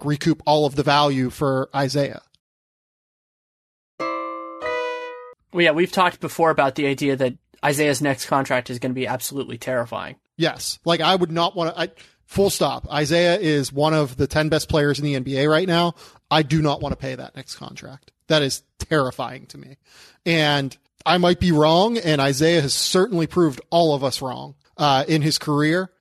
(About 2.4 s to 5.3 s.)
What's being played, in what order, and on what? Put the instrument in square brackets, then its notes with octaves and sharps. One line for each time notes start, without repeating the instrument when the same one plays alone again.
[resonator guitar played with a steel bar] E4 C5 D5
[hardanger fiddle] B4 [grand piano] D#5 B6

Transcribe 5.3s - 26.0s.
Well, yeah, we've talked before about the idea that Isaiah's next contract is going to be absolutely terrifying. Yes. Like I would not want to, full stop. Isaiah is one of the 10 best players in the NBA right now. I do not want to pay that next contract. That is terrifying to me. And I might be wrong. And Isaiah has certainly proved all of us wrong, uh, in his career.